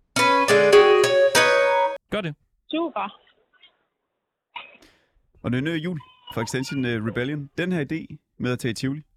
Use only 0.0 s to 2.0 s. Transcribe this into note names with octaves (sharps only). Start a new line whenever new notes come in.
C#4 B4
D3 G#3 D5
F#4 G#4 G5
C#5
D#4 B4 C#5